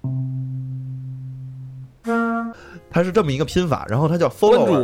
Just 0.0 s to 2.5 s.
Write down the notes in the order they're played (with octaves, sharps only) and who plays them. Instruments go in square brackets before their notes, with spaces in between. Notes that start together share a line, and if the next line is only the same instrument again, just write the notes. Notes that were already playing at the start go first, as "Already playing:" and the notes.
[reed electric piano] C3
[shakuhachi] A#3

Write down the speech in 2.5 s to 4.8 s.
它是这么一个拼法，然后它叫 follower，注。